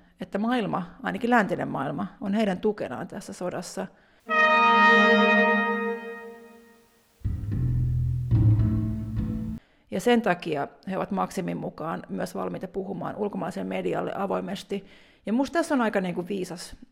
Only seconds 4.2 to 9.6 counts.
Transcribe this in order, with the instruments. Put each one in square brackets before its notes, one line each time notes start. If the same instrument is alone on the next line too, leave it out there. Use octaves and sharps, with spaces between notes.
[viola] G#3 A#3 [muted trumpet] D#5
[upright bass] G#2
E1
A2 D#4
A3
E3 A3